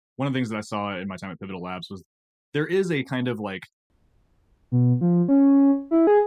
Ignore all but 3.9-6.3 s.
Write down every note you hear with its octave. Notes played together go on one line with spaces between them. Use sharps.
B2
F3
C#4
E4
G#4